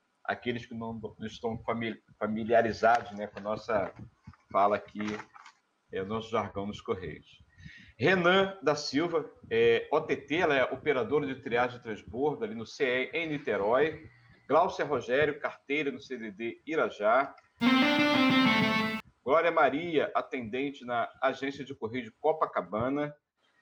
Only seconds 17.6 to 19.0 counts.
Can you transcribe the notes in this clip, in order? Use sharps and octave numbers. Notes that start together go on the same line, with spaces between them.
A#3
C4
D4
D4
C4
C4
A3
A3